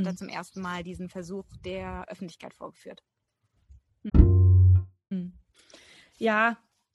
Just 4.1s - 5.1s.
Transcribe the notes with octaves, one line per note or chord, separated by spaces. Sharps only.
F#2 F4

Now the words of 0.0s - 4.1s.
hat er hm. zum ersten Mal diesen Versuch der Öffentlichkeit vorgeführt.